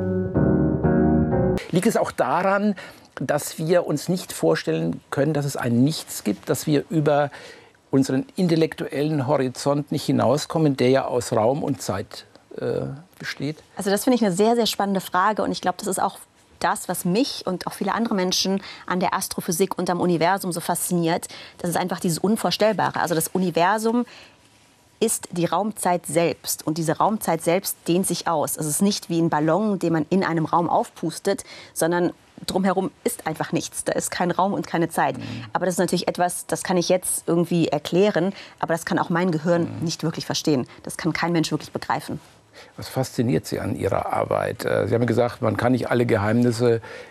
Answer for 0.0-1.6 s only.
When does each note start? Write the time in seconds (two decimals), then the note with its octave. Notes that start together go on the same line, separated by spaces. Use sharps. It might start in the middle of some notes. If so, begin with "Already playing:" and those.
Already playing: G2 F#3
0.35 D2 C3 D#3 F#3
0.83 D#2 D#3 F#3 A#3
1.31 C2 A#2 F#3 C4 F#4